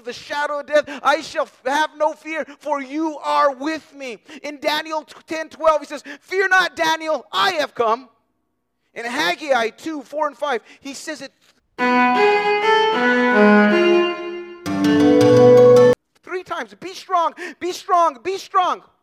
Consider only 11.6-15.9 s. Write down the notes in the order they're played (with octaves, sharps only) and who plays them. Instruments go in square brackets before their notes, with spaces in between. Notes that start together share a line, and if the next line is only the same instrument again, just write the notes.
[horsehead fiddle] B3
G#4
A4
B3
G#3
F4
[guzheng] G2
A3
B3
B2
B3
C#5
A4